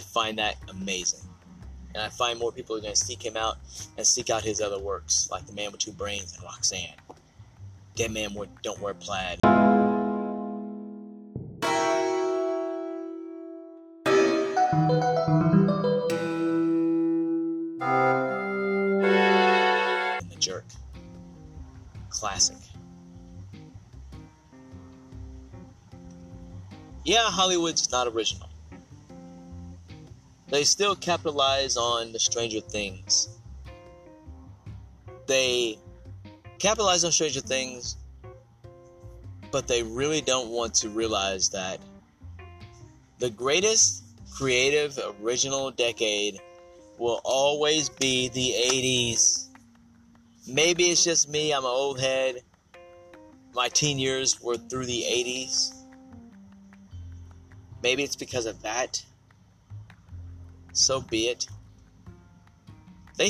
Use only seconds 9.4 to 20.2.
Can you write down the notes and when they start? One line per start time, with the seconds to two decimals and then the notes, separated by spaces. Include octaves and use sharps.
9.43 G#3 B3 E4 F4
11.62 E4 F#4 A#4 E5 G5
14.06 A#3 B3 C#4 E4 G4 D5 D#5
14.57 F#5
14.73 D#3
14.89 B4
15.02 F#5
15.16 E5
15.28 D#3
15.41 E3
15.53 G3
15.68 D5
15.84 B4
16.10 E3
17.81 C3 B3 C4 F5
18.29 G3 F5
19.03 F#4 A4 B4 C#5 F5 F#5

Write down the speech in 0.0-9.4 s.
find that amazing. And I find more people are going to seek him out and seek out his other works, like The Man with Two Brains and Roxanne. Dead Man Don't Wear Plaid